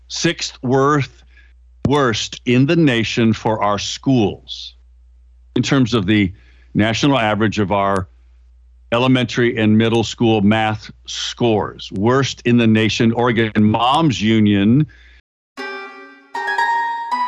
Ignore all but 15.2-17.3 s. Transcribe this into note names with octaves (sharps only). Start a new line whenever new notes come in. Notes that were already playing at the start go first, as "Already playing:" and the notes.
C#4 G4
C#4 G4 A#5
G#5
A#5
B3 B5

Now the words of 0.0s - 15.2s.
sixth worst worst in the nation for our schools in terms of the national average of our elementary and middle school math scores. Worst in the nation. Oregon Moms Union